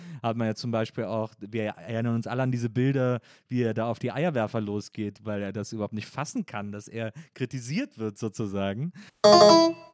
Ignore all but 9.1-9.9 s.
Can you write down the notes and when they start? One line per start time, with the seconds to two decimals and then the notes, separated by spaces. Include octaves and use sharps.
9.24 G#3
9.33 F4
9.41 G#3
9.49 E4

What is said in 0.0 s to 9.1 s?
hat man ja zum Beispiel auch, wir erinnern uns alle an diese Bilder, wie er da auf die Eierwerfer losgeht, weil er das überhaupt nicht fassen kann, dass er kritisiert wird sozusagen,